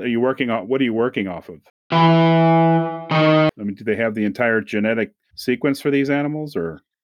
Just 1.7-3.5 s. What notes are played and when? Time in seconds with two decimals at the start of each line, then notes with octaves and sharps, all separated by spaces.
1.92 E3 E4
3.11 D#3 D#4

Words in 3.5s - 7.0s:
I mean, do they have the entire genetic sequence for these animals, or?